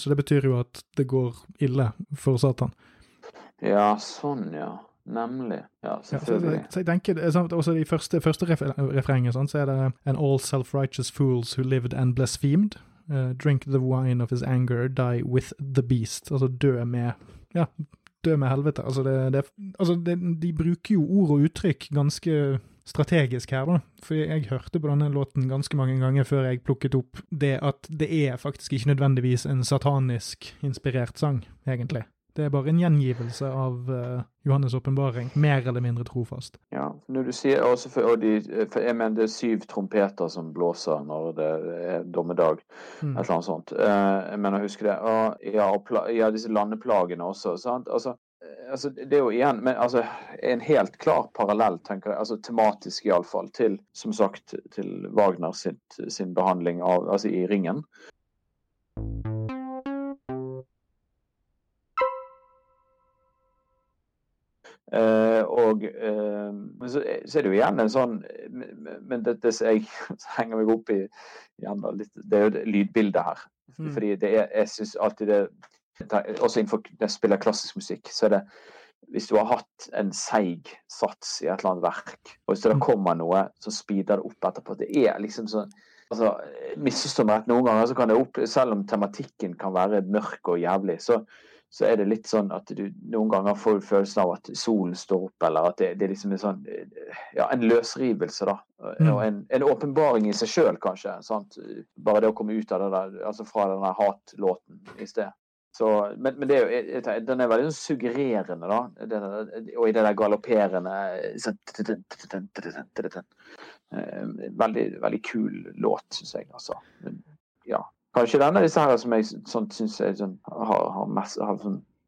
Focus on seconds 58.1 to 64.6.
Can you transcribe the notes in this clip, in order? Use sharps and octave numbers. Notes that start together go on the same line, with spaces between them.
A1
A2
C4
C#4
C3
C5 B5 C6 E6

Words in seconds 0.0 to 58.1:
Så det betyr jo at det går ille for Satan. Ja, sånn, ja. Nemlig. Ja, selvfølgelig. Ja, så, jeg tenker, også I første, første refrenget så er det And all self-righteous fools who lived and blasphemed. Uh, drink the wine of his anger, die with the beast. Altså dø med Ja, dø med helvete. Altså, det, det, altså det, de bruker jo ord og uttrykk ganske strategisk her, da. For jeg hørte på denne låten ganske mange ganger før jeg plukket opp det at det er faktisk ikke nødvendigvis en satanisk inspirert sang, egentlig. Det er bare en gjengivelse av uh, Johannes' åpenbaring, mer eller mindre trofast. Ja, når du sier også for, og de, for jeg mener det er syv trompeter som blåser når det er dommedag, mm. eller annet sånt. Uh, jeg mener, husker det. Og, ja, og ja, disse landeplagene også. sant? Altså, altså, det er jo igjen men, altså, en helt klar parallell, tenker jeg, altså tematisk iallfall, til som sagt til Wagner sitt, sin behandling av, altså i Ringen.